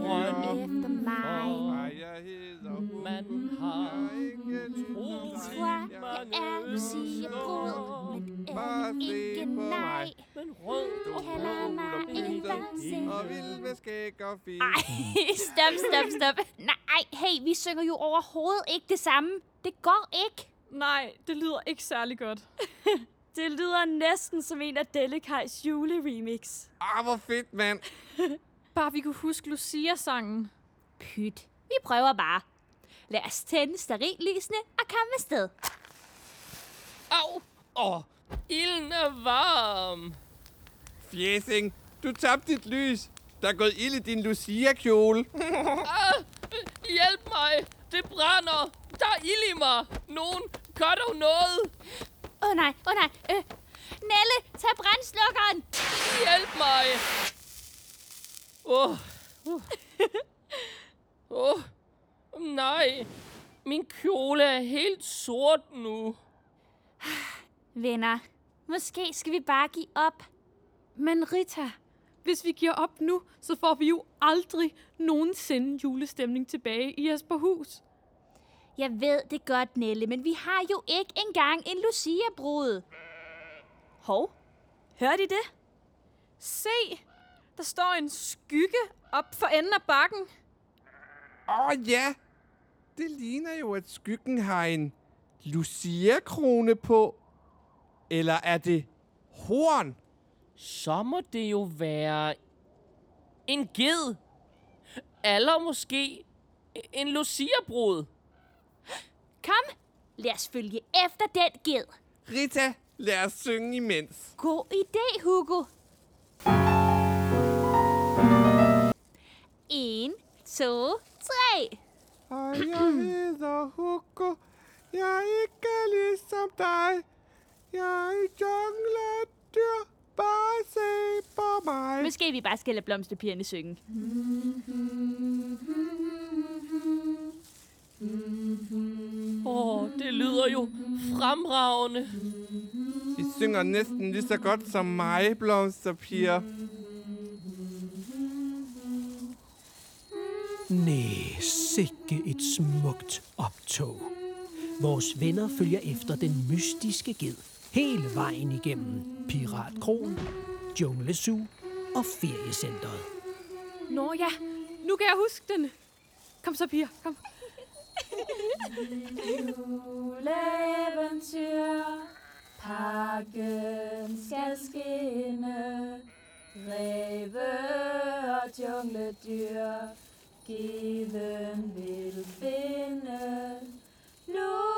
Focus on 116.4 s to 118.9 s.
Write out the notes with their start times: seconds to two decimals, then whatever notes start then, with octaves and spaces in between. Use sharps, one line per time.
116.46 F#2 C#3 F#3 G#5
116.67 A5
116.88 G#5
117.31 C#3 F#3 B3
117.63 B5
117.74 A#5
118.16 B2 G3 A#3
118.31 D5
118.44 D#5
118.58 E5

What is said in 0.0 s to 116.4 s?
togen grøn. efter mig. Man har Tror, jeg er Brud, men er det ikke nej. Men rød og Kalder mig en bamse. Og vild med skæg og fint. Ej, stop, stop, stop. Nej, hey, vi synger jo overhovedet ikke det samme. Det går ikke. Nej, det lyder ikke særlig godt. Det lyder næsten som en af Delikajs juleremix. Ah, hvor fedt, mand. Bare vi kunne huske Lucia-sangen. Pyt. Vi prøver bare. Lad os tænde sterillysene og komme afsted. Au! Åh, ilden er varm. Fjæsing, du tabte dit lys. Der er gået ild i din Lucia-kjole. Ah, hjælp mig! Det brænder! Der er ild i mig! Nogen, gør dog noget! Åh oh, nej, åh oh, nej. Øh, Nelle, tag brændslukkeren. Hjælp mig! Åh. Uh. Åh. Nej. Min kjole er helt sort nu. Venner, måske skal vi bare give op. Men Rita, hvis vi giver op nu, så får vi jo aldrig nogensinde julestemning tilbage i Jesperhus. Jeg ved det godt, Nelle, men vi har jo ikke engang en Lucia-brud. Hov, hørte I det? Se, der står en skygge op for enden af bakken. Åh oh, ja, det ligner jo, at skyggen har en Lucia-krone på. Eller er det horn? Så må det jo være en ged. Eller måske en Lucia-brud. Kom, lad os følge efter den ged. Rita, lad os synge imens. God idé, Hugo.